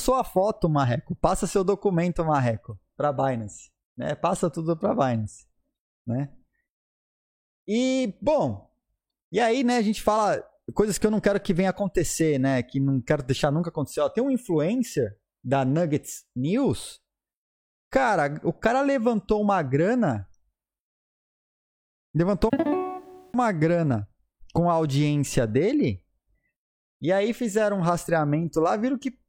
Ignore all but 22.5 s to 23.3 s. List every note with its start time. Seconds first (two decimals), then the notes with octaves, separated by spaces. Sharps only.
22.53 C#4
22.59 E4
22.66 D4
22.72 F#4